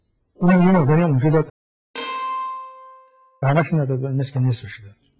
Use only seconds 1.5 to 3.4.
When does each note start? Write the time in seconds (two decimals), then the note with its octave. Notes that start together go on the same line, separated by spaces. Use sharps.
1.95 C5 C6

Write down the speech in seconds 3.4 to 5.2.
همش نداد مثل